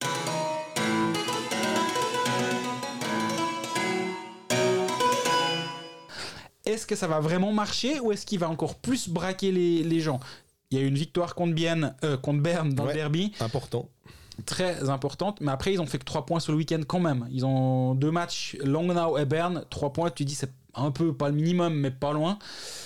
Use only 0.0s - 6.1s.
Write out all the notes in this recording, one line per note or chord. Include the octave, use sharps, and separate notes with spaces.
C#3 E3 B4
A4
D#4
A2 E3
G#4
B4
A4
A2 F#3 F#4
D#4
E4
F#4
B4
A4
B4
B2 F#3 C#4
B3
B3
B3
C#4
A2 E3 D#4
A4
C#5
E4
E4
A2 F#3
B2 F#3 D#4
E4
B4
C#5
C#3 E3 B4